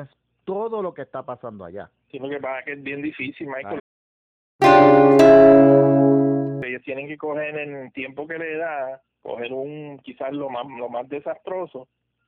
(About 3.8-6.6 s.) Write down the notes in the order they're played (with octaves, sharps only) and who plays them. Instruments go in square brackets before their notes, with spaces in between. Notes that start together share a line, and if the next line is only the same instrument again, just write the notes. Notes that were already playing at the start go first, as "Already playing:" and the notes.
[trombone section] C#3 [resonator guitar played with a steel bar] D4 F4 G4
[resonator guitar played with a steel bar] E4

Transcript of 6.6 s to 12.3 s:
Ah. Ellos tienen que coger en el tiempo que le da coger un quizás lo más lo más desastroso